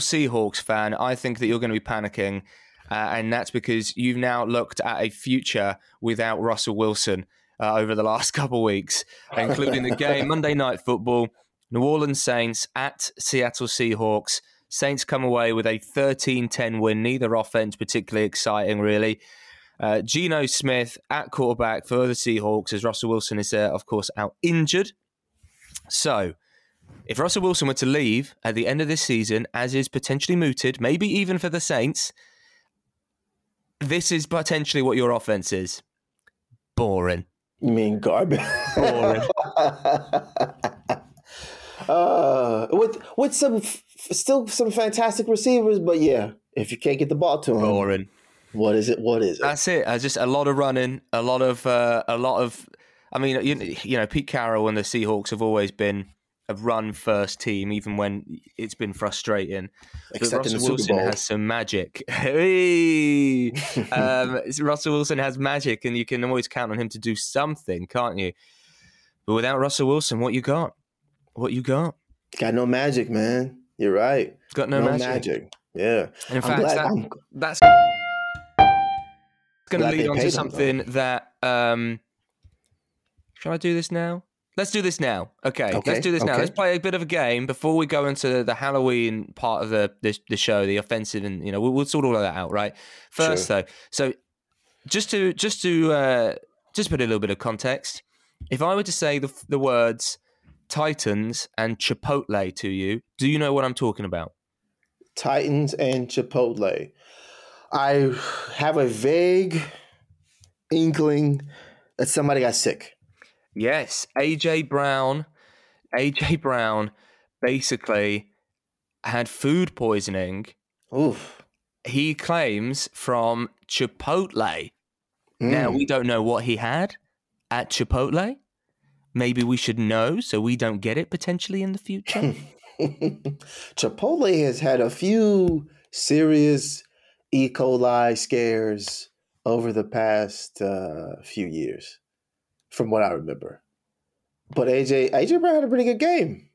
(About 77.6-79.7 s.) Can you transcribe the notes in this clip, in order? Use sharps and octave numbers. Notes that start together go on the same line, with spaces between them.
F5
G5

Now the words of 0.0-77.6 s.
Seahawks fan, I think that you're going to be panicking, uh, and that's because you've now looked at a future without Russell Wilson uh, over the last couple of weeks, including the game Monday Night Football, New Orleans Saints at Seattle Seahawks. Saints come away with a 13-10 win. Neither offense particularly exciting, really. Uh, Geno Smith at quarterback for the Seahawks as Russell Wilson is, uh, of course, out injured. So, if Russell Wilson were to leave at the end of this season, as is potentially mooted, maybe even for the Saints, this is potentially what your offense is. Boring. You mean garbage? Boring. uh, with with some f- still some fantastic receivers, but yeah, if you can't get the ball to them, Boring. What is it? What is it? That's it. Uh, just a lot of running, a lot of, uh, a lot of. I mean, you, you know, Pete Carroll and the Seahawks have always been a run first team, even when it's been frustrating. But Except Russell Wilson Bowl. has some magic. Um, Russell Wilson has magic, and you can always count on him to do something, can't you? But without Russell Wilson, what you got? What you got? Got no magic, man. You're right. Got no, magic. Yeah. And in I'm fact, that, that's